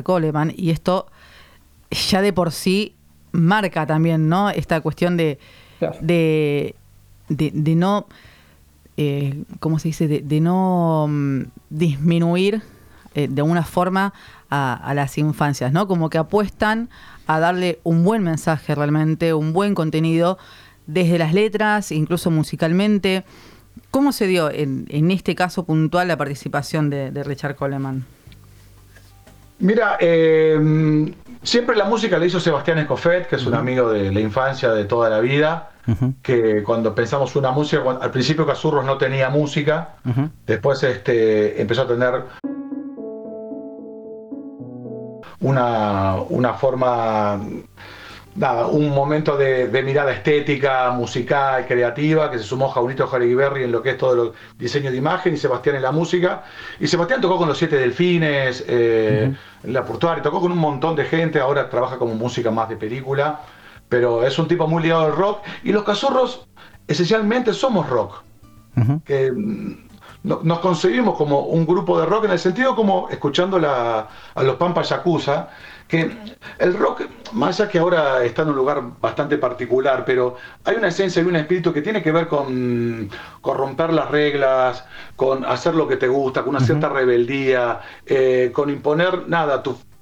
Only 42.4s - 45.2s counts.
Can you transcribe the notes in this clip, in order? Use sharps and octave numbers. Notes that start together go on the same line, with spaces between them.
C#4
C#4
A3
A3
C#4
A3
A3
C#4
B2
A3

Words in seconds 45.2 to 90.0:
una, una forma nada, un momento de, mirada estética, musical, creativa, que se sumó Jaunito Berry en lo que es todo el diseño de imagen y Sebastián en la música. Y Sebastián tocó con los Siete Delfines, eh, La Portuaria, tocó con un montón de gente, ahora trabaja como música más de película, pero es un tipo muy ligado al rock. Y los Cazurros, esencialmente, somos rock. Que mm, nos concebimos como un grupo de rock en el sentido como escuchando a los Pampas Yakuza, que el rock, más allá que ahora está en un lugar bastante particular, pero hay una esencia y un espíritu que tiene que ver con, romper las reglas, con hacer lo que te gusta, con una cierta rebeldía, eh, con imponer nada, tu,